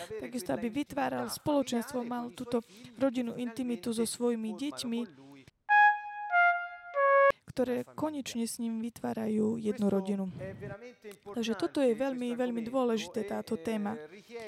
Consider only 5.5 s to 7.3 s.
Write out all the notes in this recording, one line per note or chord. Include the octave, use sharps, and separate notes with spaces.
G#5
F5
C#5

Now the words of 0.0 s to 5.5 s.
takisto, aby vytváral spoločenstvo, mal túto rodinu, intimitu so svojimi deťmi,